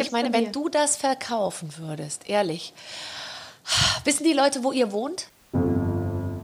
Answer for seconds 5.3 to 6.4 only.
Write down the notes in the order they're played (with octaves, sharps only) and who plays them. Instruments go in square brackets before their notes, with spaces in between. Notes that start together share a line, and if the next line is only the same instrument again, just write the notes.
[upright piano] G1 F2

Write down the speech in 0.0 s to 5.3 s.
Ich meine, wenn du das verkaufen würdest, ehrlich. Wissen die Leute, wo ihr wohnt?